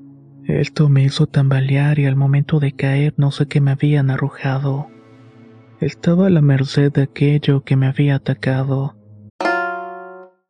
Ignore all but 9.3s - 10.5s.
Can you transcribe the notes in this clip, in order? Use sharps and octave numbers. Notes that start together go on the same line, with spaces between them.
F#3 F4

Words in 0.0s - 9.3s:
Esto me hizo tambalear y al momento de caer no sé qué me habían arrojado. Estaba a la merced de aquello que me había atacado.